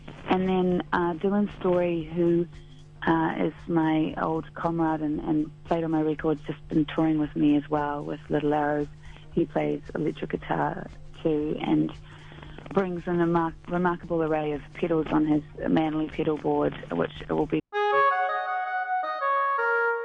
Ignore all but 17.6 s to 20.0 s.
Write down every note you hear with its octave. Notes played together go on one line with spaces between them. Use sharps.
G#4
C#5
F#5
D#5
F#5
F#5
F#5
D#5
C#5
A#4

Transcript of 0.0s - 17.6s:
and then uh, Dylan Story, who uh, is my old comrade and, and played on my records, just been touring with me as well with Little Arrows. He plays electric guitar too and brings an remar- remarkable array of pedals on his manly pedal board, which will be